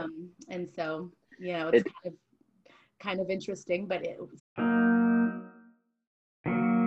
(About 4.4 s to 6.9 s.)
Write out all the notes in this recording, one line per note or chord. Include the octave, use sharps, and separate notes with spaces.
F#3 A#3 D#4
D#3 F#3 A#3